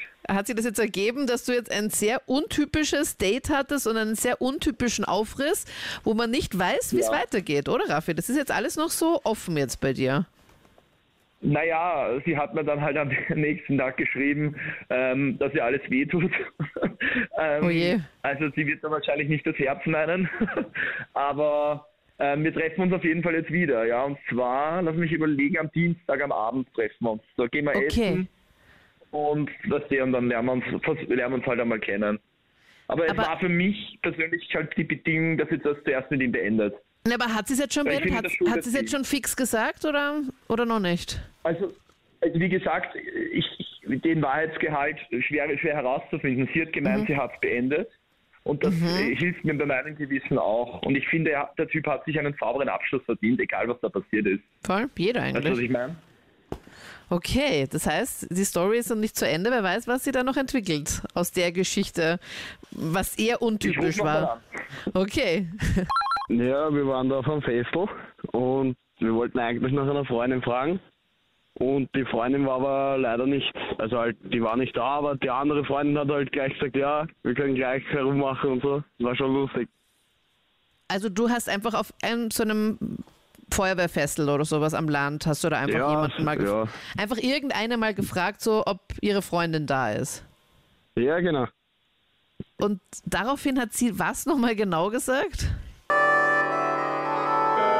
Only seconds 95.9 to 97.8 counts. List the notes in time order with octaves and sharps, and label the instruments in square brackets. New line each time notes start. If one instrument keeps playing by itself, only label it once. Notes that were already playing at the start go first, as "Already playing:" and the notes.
Already playing: [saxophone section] D3 F#3 B3 E4 G4 [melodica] D5
[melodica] E5
D#5
A4
G#4
A4
[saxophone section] C3 D#3 G#3 B3